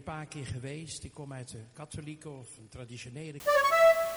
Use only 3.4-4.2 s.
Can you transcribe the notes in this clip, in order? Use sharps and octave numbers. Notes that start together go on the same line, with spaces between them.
D5
C#5
C#6
E5